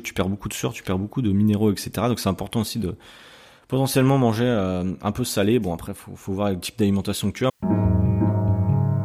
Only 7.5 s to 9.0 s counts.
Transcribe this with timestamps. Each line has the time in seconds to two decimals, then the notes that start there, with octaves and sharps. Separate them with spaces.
7.62 F#2 G#3
7.70 G#2
7.78 F#2
7.84 E2
8.05 B2
8.21 G#2
8.27 F#2 F#3
8.47 F#2
8.69 C#3